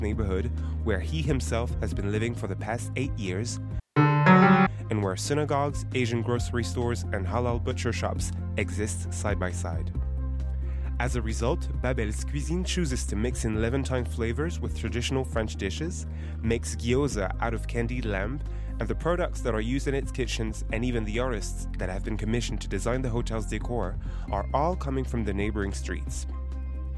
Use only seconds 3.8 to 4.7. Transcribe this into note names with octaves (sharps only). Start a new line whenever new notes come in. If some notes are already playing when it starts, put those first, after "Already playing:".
D3
F#3
G3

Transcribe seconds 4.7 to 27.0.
and where synagogues, Asian grocery stores, and halal butcher shops exist side by side. As a result, Babel's cuisine chooses to mix in Levantine flavors with traditional French dishes, makes gyoza out of candied lamb, and the products that are used in its kitchens and even the artists that have been commissioned to design the hotel's decor are all coming from the neighboring streets.